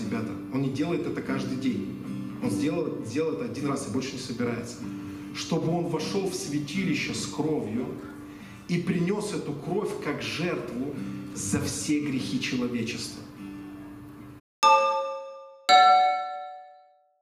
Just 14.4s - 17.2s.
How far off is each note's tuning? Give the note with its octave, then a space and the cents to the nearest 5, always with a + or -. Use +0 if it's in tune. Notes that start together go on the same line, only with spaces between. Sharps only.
C#5 -40 A5 +0 D6 +30
D5 -10 F#5 +0 E6 +40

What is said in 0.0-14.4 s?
ребята, Он не делает это каждый день. Он сделал, сделал это один раз и больше не собирается. Чтобы Он вошел в святилище с кровью и принес эту кровь как жертву за все грехи человечества.